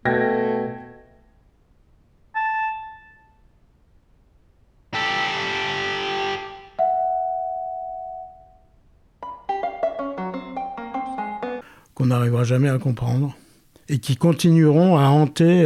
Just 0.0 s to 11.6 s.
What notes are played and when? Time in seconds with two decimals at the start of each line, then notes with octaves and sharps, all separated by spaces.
0.05 B2 A3 G5 G#6 A#6
2.35 A5
4.95 G4 A4
6.79 E5 F#5
9.23 B5
9.49 G4
9.63 F5
9.83 E5
9.99 C#4
10.18 F#3
10.34 C4
10.57 G5
10.77 A#3
10.94 C4
11.18 G#3
11.43 B3